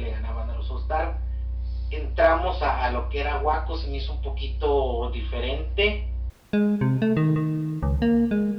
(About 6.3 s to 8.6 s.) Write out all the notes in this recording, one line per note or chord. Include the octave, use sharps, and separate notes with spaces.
G#3
C3
A3
D#3
D#3
C#2
A#3
G#3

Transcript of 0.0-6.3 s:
le ganaban a los Ostar. Entramos a, lo que era Huaco, se me hizo un poquito diferente,